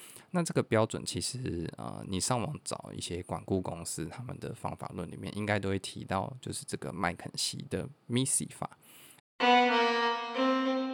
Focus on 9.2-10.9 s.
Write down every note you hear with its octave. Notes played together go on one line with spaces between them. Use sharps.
B3
A#3
C4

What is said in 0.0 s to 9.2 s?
那这个标准其实呃，你上网找一些管顾公司他们的方法论里面，应该都会提到，就是这个麦肯锡的 MECE 法。